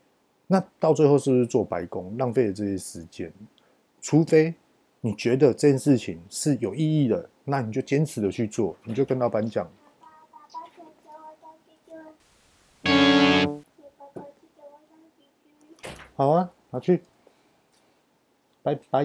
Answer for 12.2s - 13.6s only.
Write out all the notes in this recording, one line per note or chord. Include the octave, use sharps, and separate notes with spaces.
F#2 D3 C#4 C#5